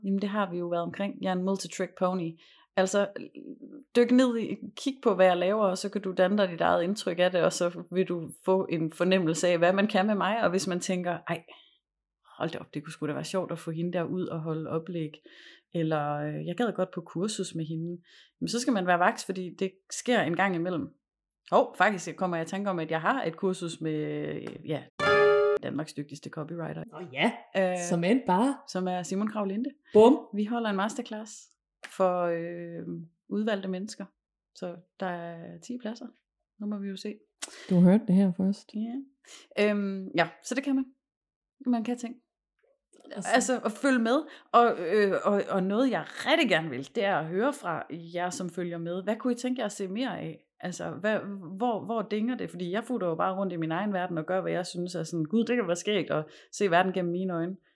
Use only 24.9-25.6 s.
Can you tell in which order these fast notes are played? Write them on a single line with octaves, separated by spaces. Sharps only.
D5 F5 G#4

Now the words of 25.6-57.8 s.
Danmarks dygtigste copywriter, Nå ja, øh, som end bare, som er Simon Krav Linde. bum. Vi holder en masterclass for øh, udvalgte mennesker, så der er 10 pladser. Nu må vi jo se. Du har hørt det her først. Ja, øhm, ja så det kan man. Man kan ting. Altså, Altså at følge med, og, øh, og, og noget jeg rigtig gerne vil, det er at høre fra jer, som følger med. Hvad kunne I tænke jer at se mere af? Altså, hvad, hvor, hvor dinger det? Fordi jeg futter jo bare rundt i min egen verden og gør, hvad jeg synes er sådan, gud, det kan være skægt at se verden gennem mine øjne.